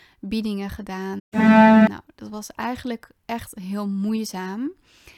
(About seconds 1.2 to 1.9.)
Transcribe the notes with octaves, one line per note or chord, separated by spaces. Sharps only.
A3